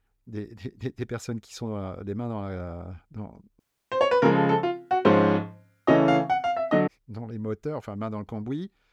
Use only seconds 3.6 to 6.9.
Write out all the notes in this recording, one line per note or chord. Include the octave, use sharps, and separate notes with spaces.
C5
C#5
B4
C#3 F3 G#3 A#4
A4
A4
F4
F#4
G#2 F3 G#3 C#4 C5
C#3 E3 A3 C#4 D#5
F5
F#5
F5
E5
D3 F#3 D#5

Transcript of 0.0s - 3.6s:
des, des, personnes qui sont des mains dans, dans,